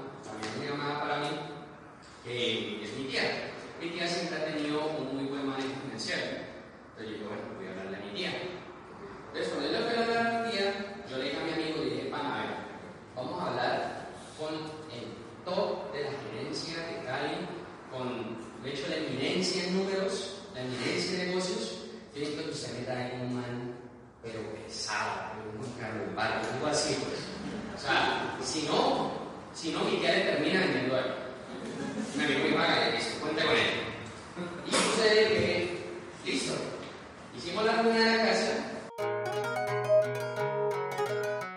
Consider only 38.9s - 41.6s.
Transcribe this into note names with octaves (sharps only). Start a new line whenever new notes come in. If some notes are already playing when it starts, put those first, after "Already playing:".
Already playing: A#4
A#2 F3 G#3
F#4
B2 G#3 G#4
A#4
F#5
B2 G#3 F#5
D#5
B2 G#3
B4
A#4
C#3 G#3
C#3 F#3
F#4
G#4
B2 G#3 A#4
B4
F#3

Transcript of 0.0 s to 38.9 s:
también muy amada para mí, que es mi tía. Mi tía siempre ha tenido un muy buen manejo financiero. Entonces yo dije, bueno, voy a hablarle a mi tía. Entonces cuando yo le fui a hablar a mi tía, yo le dije a mi amigo, le dije, pana, a ver, vamos a hablar con el top de la gerencia de Cali, con, de hecho, la eminencia en números, la eminencia en negocios. Yo necesito que usted me traiga un man, pero pesado, pero muy caro, barco, algo así, pues. O sea, si no, si no, mi tía le termina vendiendo algo. Me amigo me paga y listo, cuente con él. Y sucede que, listo, hicimos la reunión en la casa